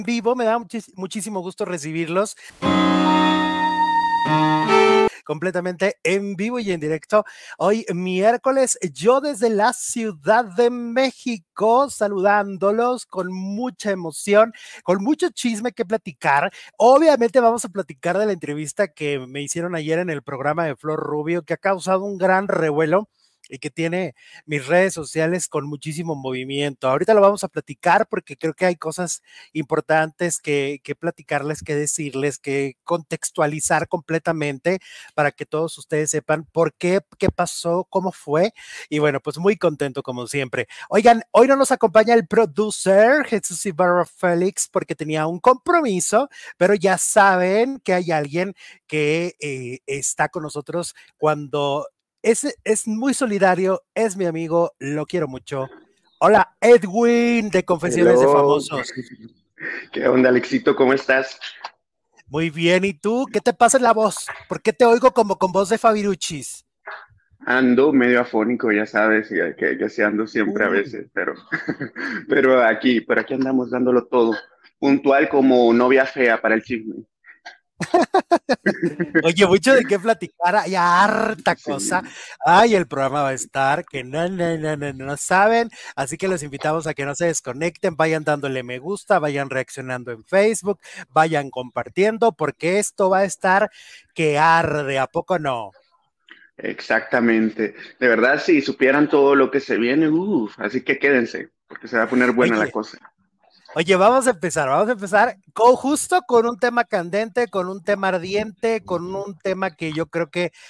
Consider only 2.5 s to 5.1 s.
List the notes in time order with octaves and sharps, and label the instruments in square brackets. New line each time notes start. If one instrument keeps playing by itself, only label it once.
[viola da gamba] F#2 D#4 [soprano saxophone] C5
[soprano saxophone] A#5
[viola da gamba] D#3
A3 G4 A4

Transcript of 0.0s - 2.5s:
vivo, me da muchísimo gusto recibirlos